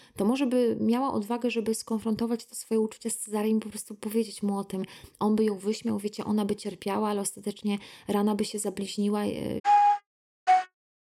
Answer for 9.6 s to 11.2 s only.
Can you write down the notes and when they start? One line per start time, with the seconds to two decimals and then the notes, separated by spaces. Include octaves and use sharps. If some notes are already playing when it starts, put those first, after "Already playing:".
9.66 G#5
10.48 F#5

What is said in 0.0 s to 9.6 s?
to może by miała odwagę, żeby skonfrontować to swoje uczucie z Cezarem i po prostu powiedzieć mu o tym. On by ją wyśmiał, wiecie, ona by cierpiała, ale ostatecznie rana by się zabliźniła, e,